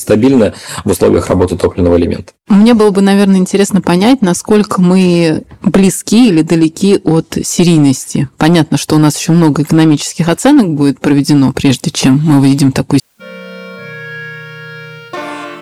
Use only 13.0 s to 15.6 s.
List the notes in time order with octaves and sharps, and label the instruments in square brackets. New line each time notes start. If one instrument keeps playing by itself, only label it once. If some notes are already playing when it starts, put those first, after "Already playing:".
[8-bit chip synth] F#3 C5 D5 [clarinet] A3 [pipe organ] A#4
[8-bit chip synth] B2 D#3 [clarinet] C#5
[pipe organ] E3 A3 A4 [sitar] D4 F4 [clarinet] D5